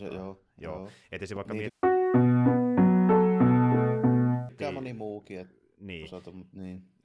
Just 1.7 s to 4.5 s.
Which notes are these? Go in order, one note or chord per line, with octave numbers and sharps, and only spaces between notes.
F#4
B2
B3
F#3
A4
B2
A3
B2